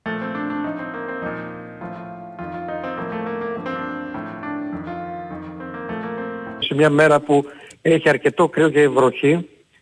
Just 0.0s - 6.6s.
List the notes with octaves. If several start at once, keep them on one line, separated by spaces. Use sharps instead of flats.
A#2 F3 A3
C4
D4
D4
A2 F3 D#4
C4
A#3
C4
A#2 F3 D#4
A2 F3 F4
F4
F2 D#3 F4
F4
D#4
C4
A2 F3 A#3
A3
A#3
A#3
G2 F3 A#3
C4
D4
A2 F3
D4
F2 D#3
F4
F2 D#3
C4
A#3
A#2 F3 A3
A#3
C4
A2